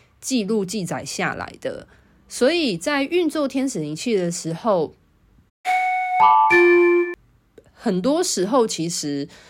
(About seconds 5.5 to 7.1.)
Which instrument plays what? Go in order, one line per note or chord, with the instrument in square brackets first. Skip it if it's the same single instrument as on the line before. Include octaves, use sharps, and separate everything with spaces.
[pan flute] F#5
[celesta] A5 B5 D6
[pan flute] F4 [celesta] A6 D7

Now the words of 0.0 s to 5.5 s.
记录记载下来的。所以在运作天使灵气的时候，